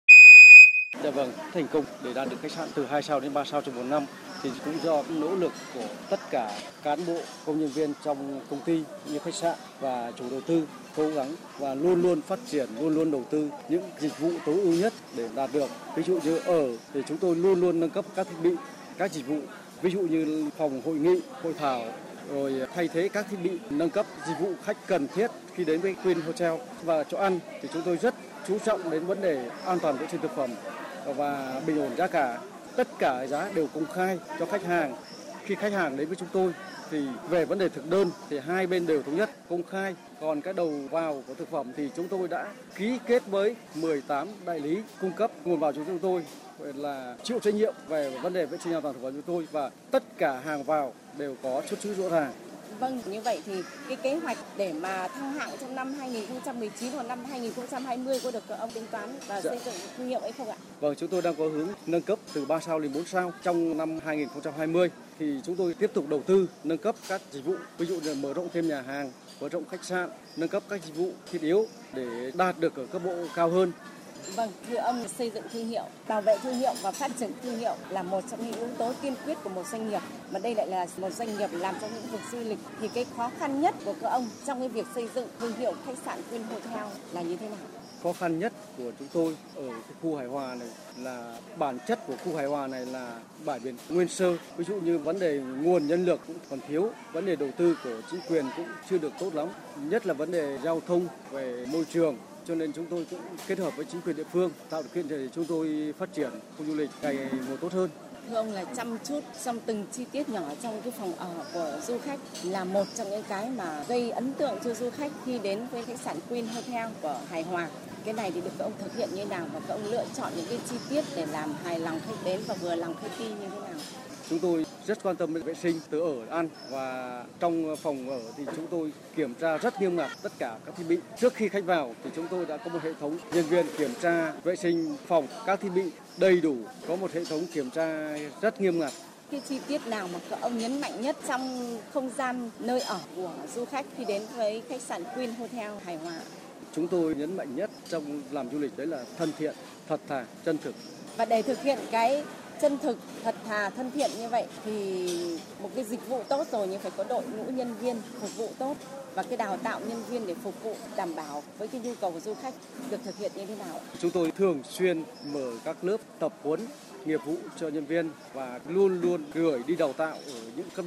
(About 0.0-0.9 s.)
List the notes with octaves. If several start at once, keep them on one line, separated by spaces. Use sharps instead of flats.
D#7